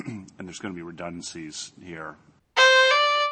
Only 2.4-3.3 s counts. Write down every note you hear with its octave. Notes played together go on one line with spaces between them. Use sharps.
C5
D5